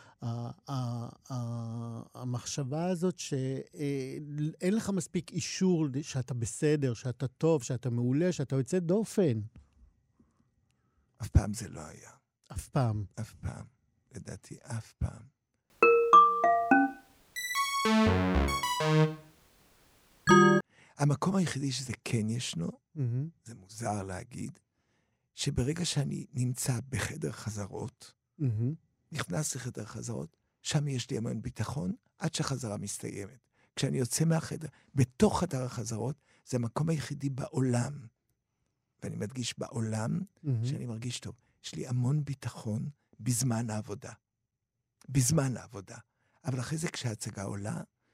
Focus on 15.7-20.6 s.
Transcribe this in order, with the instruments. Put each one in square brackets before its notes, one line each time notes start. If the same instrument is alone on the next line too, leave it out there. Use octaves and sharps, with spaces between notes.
[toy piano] A#4
D6
F5
C#4
[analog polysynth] B6
C#6
A3
F#2
C#2
C#6
B5
D#3
[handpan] D#3 G3 F#4 [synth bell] F4 D#6 G#6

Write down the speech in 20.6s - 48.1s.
המקום היחידי שזה כן ישנו, מהמם. זה מוזר להגיד, שברגע שאני נמצא בחדר חזרות, מהמם. נכנס לחדר חזרות, שם יש לי המון ביטחון עד שהחזרה מסתיימת. כשאני יוצא מהחדר, בתוך חדר החזרות, זה המקום היחידי בעולם, ואני מדגיש בעולם, מהמם. שאני מרגיש טוב. יש לי המון ביטחון בזמן העבודה. בזמן העבודה. אבל אחרי זה, כשההצגה עולה,